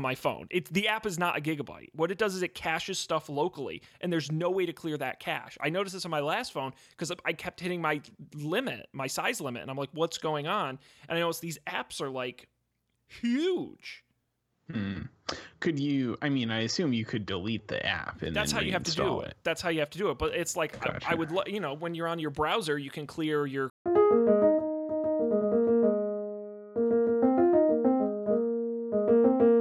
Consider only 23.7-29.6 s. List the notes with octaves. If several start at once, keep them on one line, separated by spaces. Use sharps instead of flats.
F4
G#4
A#3
G#3
D#4
D#4
D#4
D#4
A#3
G#3
G#3
A#3
A#3
G#3
A#3
A#3
A#3
C4
F4
D#4
A#3
C4
G#3
G#3
A#3
G#3
A#3
C4
A#3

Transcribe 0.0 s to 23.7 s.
my phone. It's the app is not a gigabyte. What it does is it caches stuff locally, and there's no way to clear that cache. I noticed this on my last phone because I kept hitting my limit, my size limit, and I'm like, "What's going on?" And I noticed these apps are like huge. Hmm. Could you? I mean, I assume you could delete the app and That's then how you have to do reinstall it. That's how you have to do it. But it's like I- Gotcha. I, would, lo- you know, when you're on your browser, you can clear your